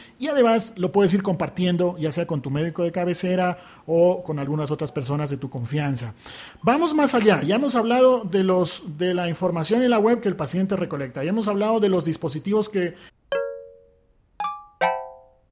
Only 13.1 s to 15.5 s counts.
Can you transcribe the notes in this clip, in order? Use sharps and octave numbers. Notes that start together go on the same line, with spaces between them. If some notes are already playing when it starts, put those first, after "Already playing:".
A#4 C#5
G#5 D6
C5 E5 F#5 G5 A5 B5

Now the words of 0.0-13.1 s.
y además lo puedes ir compartiendo, ya sea con tu médico de cabecera o con algunas otras personas de tu confianza. Vamos más allá, ya hemos hablado de, los, de la información en la web que el paciente recolecta, ya hemos hablado de los dispositivos que,